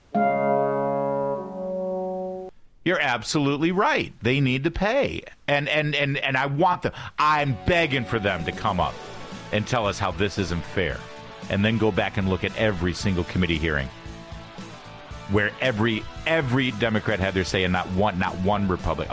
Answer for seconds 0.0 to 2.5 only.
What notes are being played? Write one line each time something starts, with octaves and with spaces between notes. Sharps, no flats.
C#3 G#3 F5
F#3